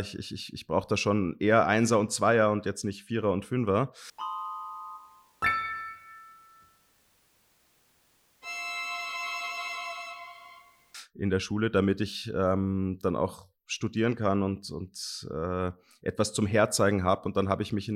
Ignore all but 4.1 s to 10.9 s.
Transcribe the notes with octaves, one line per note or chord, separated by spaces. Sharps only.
A5 B5 C6 D#6
E6 A6 C#7
F5 C6 C#6 E6